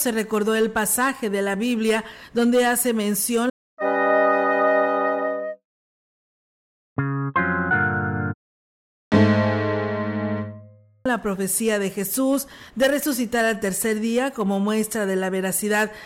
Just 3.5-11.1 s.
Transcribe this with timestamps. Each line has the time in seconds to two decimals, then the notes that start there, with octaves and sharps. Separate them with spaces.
3.81 G3 C#4 B4 D#5
6.98 C#3
7.36 F2 F#3 C#4 F4 C5
7.71 G2 A#2 D3 F4 A#4 F#5
9.12 G#2 G#3 A3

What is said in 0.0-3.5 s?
se recordó el pasaje de la Biblia donde hace mención